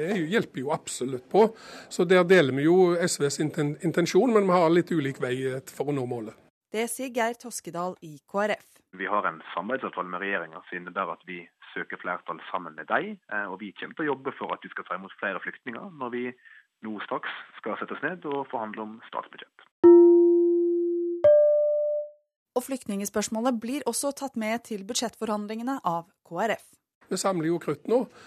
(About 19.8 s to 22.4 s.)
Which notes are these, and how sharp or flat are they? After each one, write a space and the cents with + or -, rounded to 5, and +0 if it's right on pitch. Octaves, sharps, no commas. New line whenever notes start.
F4 -20
D5 +20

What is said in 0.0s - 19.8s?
hjelper jo absolutt på. Så der deler vi jo SVs intensjon, men vi har litt ulik vei for å nå målet. Det sier Geir Toskedal i KrF. Vi har en samarbeidsavtale med regjeringa som innebærer at vi søker flertall sammen med dem. Eh, og vi kommer til å jobbe for at vi skal ta imot flere flyktninger når vi nå straks skal settes ned og forhandle om statsbudsjett.